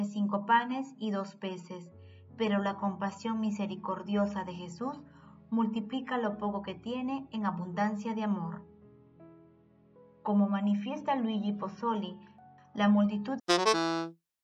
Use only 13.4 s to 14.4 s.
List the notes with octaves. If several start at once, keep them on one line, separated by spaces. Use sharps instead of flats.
F3
F#3
A3
E3